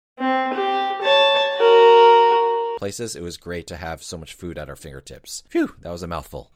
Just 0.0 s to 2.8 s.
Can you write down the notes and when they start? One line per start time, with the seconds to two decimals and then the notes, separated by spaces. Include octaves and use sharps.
0.20 C4
0.53 G4
1.02 C#5 A5
1.58 F#4 A#4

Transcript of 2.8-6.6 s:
places. It was great to have so much food at our fingertips. Phew, that was a mouthful.